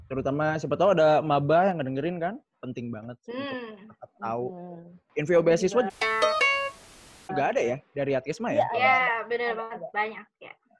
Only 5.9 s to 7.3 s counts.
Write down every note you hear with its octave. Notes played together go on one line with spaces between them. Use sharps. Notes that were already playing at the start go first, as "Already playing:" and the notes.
A3
D#5
C#5